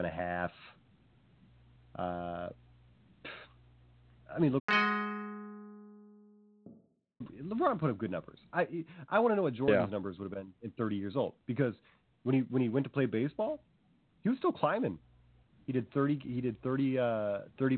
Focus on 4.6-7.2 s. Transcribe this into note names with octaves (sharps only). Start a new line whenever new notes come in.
G#3 F#4 D#5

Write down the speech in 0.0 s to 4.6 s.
and a half. Uh, I mean, Le,